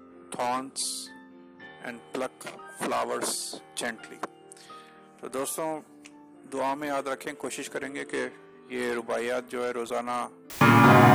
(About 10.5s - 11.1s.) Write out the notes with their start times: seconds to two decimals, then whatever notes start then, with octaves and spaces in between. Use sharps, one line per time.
10.61 A#2 C#3
10.83 G#2 B2